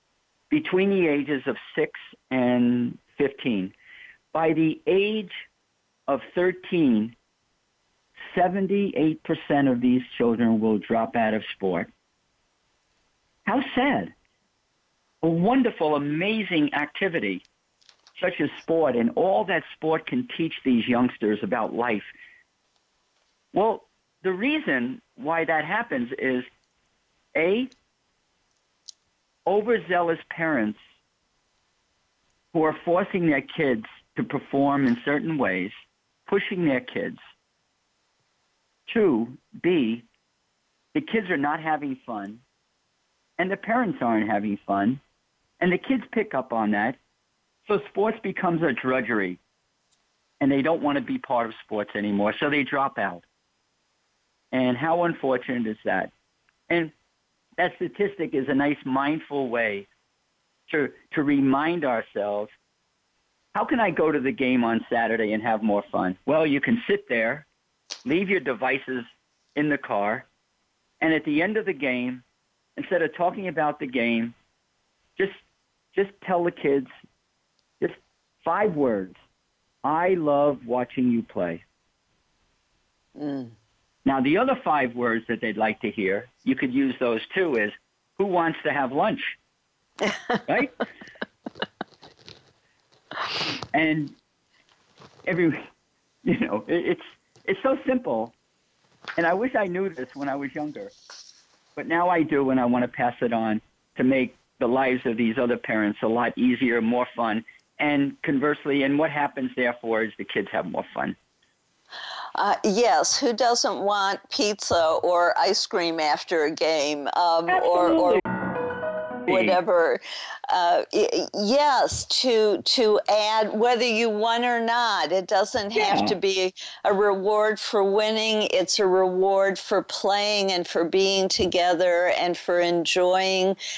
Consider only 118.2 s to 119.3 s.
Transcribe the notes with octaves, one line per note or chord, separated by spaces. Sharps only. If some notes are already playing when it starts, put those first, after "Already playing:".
B1
F#1
B4
F#6
D#5
F#6
B3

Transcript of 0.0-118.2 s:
between the ages of 6 and 15. By the age of 13, 78% of these children will drop out of sport. How sad. A wonderful, amazing activity such as sport and all that sport can teach these youngsters about life. Well, the reason why that happens is A, overzealous parents who are forcing their kids to perform in certain ways, pushing their kids, Two, B, the kids are not having fun, and the parents aren't having fun, and the kids pick up on that. So sports becomes a drudgery, and they don't want to be part of sports anymore, so they drop out. And how unfortunate is that? And that statistic is a nice mindful way to, to remind ourselves, how can I go to the game on Saturday and have more fun? Well, you can sit there leave your devices in the car, and at the end of the game, instead of talking about the game, just just tell the kids just five words. I love watching you play. Mm. Now, the other five words that they'd like to hear, you could use those too, is who wants to have lunch? right? and every, you know, it, it's it's so simple. And I wish I knew this when I was younger. But now I do, and I want to pass it on to make the lives of these other parents a lot easier, more fun. And conversely, and what happens therefore is the kids have more fun. Uh, yes, who doesn't want pizza or ice cream after a game um, or, or